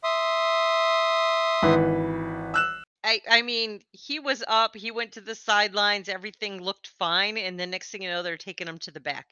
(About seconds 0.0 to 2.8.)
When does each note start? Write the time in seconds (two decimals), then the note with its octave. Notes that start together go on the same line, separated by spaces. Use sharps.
0.04 E5 C6 D#6
1.63 G#1 E3 B4
2.54 E6 F#6 E7